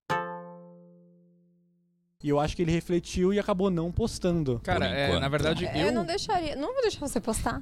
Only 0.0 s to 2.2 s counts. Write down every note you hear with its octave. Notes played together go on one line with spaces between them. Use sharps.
F3 A4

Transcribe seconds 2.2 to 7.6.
E eu acho que ele refletiu e acabou não postando. Cara, é, na verdade, É, eu. Eu não deixaria. Não vou deixar você postar.